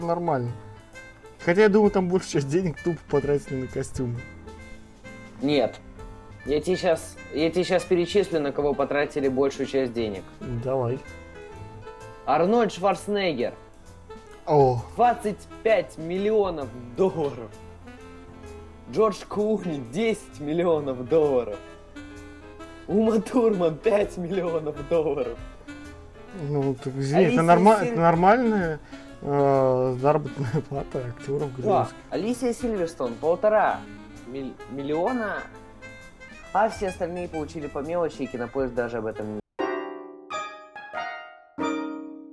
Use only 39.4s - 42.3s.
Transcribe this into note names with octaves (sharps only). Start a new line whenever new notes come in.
D4 E4 F#4 G4 C5 A#5
D#5 G#5 D6 D#6
G#5
D#5 F5 F#5 A#5
C#4 D#4 A#4 D#5 D6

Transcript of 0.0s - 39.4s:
нормально. Хотя я думаю, там большая часть денег тупо потратили на костюмы. Нет. Я тебе сейчас, я тебе сейчас перечислю, на кого потратили большую часть денег. Давай. Арнольд Шварценеггер. О, 25 миллионов долларов. Джордж Клуни 10 миллионов долларов. Ума Турман 5 миллионов долларов. ну, так, извини, это, Алисия норма- Силь- это нормальная э, заработная плата актеров Да. Алисия Сильверстон полтора миль- миллиона, а все остальные получили по мелочи, и кинопоиск даже об этом